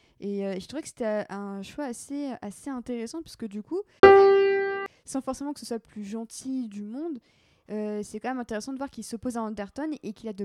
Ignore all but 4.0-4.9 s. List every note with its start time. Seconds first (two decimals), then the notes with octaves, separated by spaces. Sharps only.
4.03 G4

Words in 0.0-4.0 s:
Et euh, je trouvais que c'était un choix assez, assez intéressant, puisque du coup,